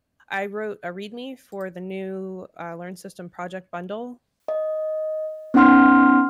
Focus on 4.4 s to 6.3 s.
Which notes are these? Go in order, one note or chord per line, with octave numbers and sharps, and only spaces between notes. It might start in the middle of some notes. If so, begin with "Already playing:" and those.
D#5
B3 C#4 D#4 F#5 C6 F6